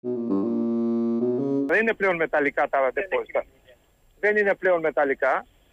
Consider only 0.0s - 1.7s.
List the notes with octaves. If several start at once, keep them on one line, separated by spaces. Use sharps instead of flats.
B2
A#2
G2
A#2
B2
C#3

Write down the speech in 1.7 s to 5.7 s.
Δεν είναι πλέον μεταλλικά τα δεπόζιτα. Δεν είναι πλέον μεταλλικά.